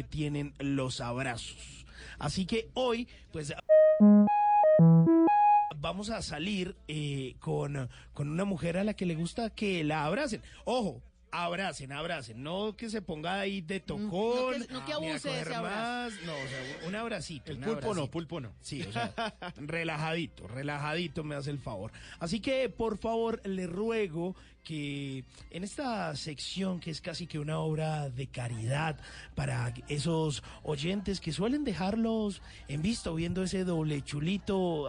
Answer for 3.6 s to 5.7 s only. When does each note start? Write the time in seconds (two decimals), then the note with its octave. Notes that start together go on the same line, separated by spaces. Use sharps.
3.69 D#5
4.00 G#3
4.27 G#5
4.64 D#5
4.79 E3
5.07 E4
5.27 G#5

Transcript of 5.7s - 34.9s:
vamos a salir eh, con, con una mujer a la que le gusta que la abracen. Ojo, abracen, abracen, no que se ponga ahí de tocón. no que- no que ni a abuse de coger ese abrazo. más, no, o sea, un abracito. El un pulpo no, pulpo no. Sí, o sea, relajadito, relajadito me hace el favor. Así que, por favor, le ruego que en esta sección, que es casi que una obra de caridad para esos oyentes que suelen dejarlos en visto viendo ese doble chulito